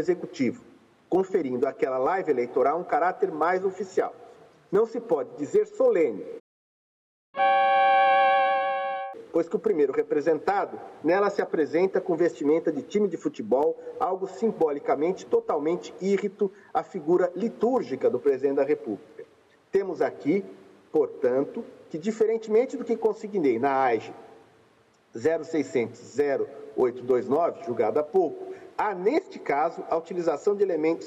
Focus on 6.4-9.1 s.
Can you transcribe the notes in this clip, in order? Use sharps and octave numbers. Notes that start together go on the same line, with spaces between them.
C#5 G5